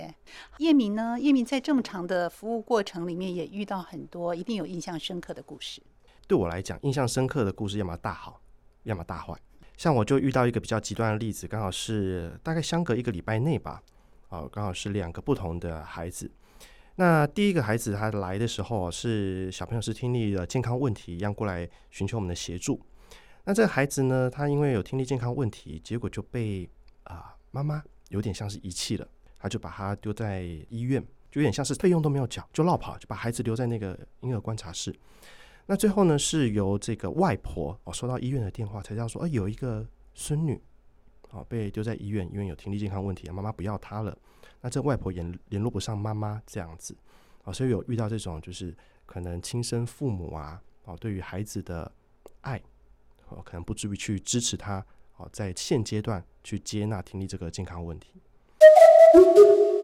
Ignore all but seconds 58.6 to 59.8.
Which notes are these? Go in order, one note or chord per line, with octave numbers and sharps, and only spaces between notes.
D#5
F#5
E5
E5
E4
F#4
G#4